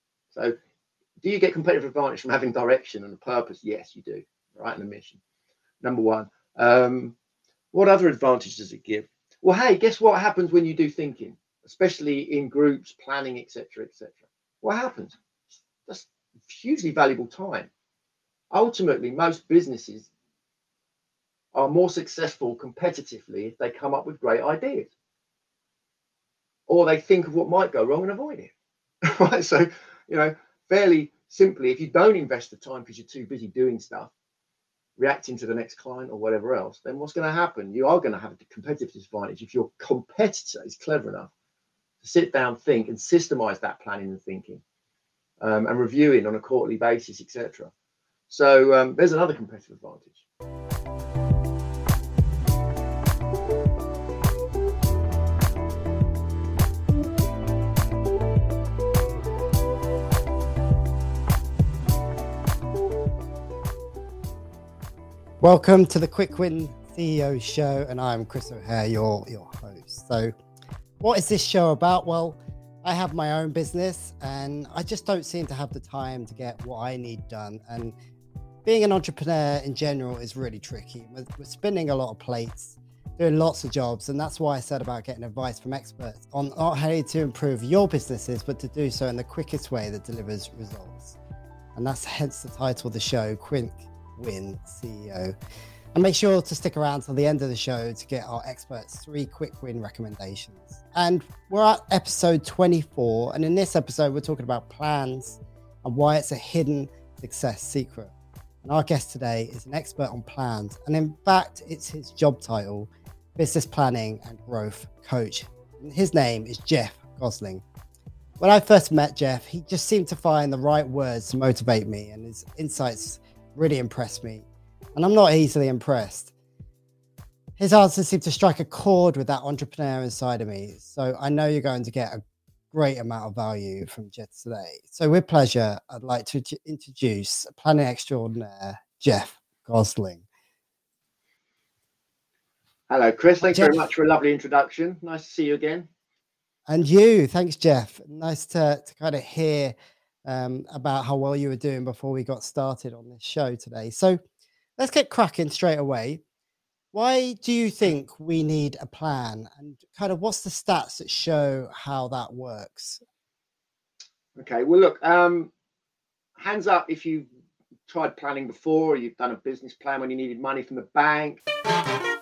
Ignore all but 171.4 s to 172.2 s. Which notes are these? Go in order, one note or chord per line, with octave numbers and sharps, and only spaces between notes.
D5
E3 G3 G#3
B2 G3
F4 A#4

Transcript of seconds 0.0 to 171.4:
So, do you get competitive advantage from having direction and a purpose? Yes, you do. Right, and a mission. Number one. Um, what other advantage does it give? Well, hey, guess what happens when you do thinking, especially in groups, planning, etc., etc. What happens? That's hugely valuable time. Ultimately, most businesses are more successful competitively if they come up with great ideas or they think of what might go wrong and avoid it. right. So, you know, fairly simply, if you don't invest the time because you're too busy doing stuff, reacting to the next client or whatever else, then what's going to happen? You are going to have a competitive disadvantage if your competitor is clever enough to sit down, think, and systemize that planning and thinking, um, and reviewing on a quarterly basis, etc. So um, there's another competitive advantage. Welcome to the Quick Win CEO show, and I'm Chris O'Hare, your, your host. So, what is this show about? Well, I have my own business and I just don't seem to have the time to get what I need done. And being an entrepreneur in general is really tricky. We're, we're spinning a lot of plates, doing lots of jobs. And that's why I said about getting advice from experts on not how to improve your businesses, but to do so in the quickest way that delivers results. And that's hence the title of the show, Quick Win CEO. And make sure to stick around till the end of the show to get our experts three quick win recommendations. And we're at episode 24. And in this episode, we're talking about plans and why it's a hidden success secret. And our guest today is an expert on plans. And in fact, it's his job title business planning and growth coach. And his name is Jeff Gosling. When I first met Jeff, he just seemed to find the right words to motivate me, and his insights really impressed me. And I'm not easily impressed. His answers seem to strike a chord with that entrepreneur inside of me. So I know you're going to get a great amount of value from Jeff today. So, with pleasure, I'd like to introduce planning extraordinaire, Jeff Gosling. Hello, Chris. Thanks Jeff. very much for a lovely introduction. Nice to see you again. And you. Thanks, Jeff. Nice to, to kind of hear um, about how well you were doing before we got started on this show today. So let's get cracking straight away. Why do you think we need a plan? And kind of what's the stats that show how that works? Okay, well, look, um, hands up if you've tried planning before, you've done a business plan when you needed money from the bank